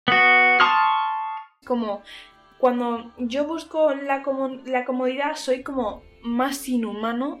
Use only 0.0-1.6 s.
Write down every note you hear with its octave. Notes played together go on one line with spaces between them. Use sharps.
B3 F#4
A5 C6 C#6 D#6 F6